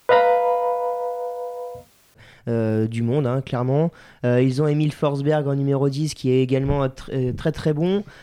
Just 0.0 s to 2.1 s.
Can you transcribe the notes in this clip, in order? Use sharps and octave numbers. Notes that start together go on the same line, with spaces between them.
B4 D#5 F5 A#5 B5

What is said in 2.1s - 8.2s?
du monde, hein, clairement. Ils ont Emile Forsberg en numéro 10 qui est également tr- très très bon.